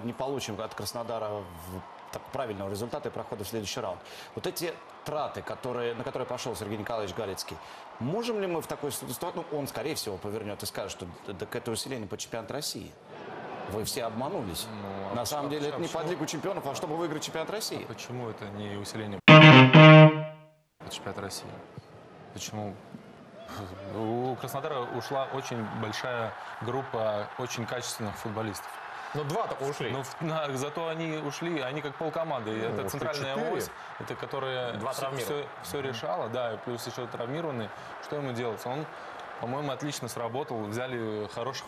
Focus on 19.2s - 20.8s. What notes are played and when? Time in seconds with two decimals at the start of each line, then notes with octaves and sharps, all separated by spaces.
19.29 D#3
19.43 D#3
19.52 C3
19.75 D#3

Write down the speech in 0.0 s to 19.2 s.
не получим от Краснодара так, правильного результата и прохода в следующий раунд, вот эти траты, которые, на которые пошел Сергей Николаевич Галицкий, можем ли мы в такой ситуации, ну, он, скорее всего, повернет и скажет, что «Да- так это усиление по чемпионату России. Вы все обманулись. а на самом а деле это не почему- под Лигу чемпионов, а чтобы выиграть чемпионат России. Почему это не усиление